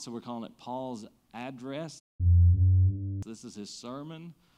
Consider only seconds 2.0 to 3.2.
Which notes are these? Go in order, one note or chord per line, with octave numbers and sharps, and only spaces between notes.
F2
F#2
G2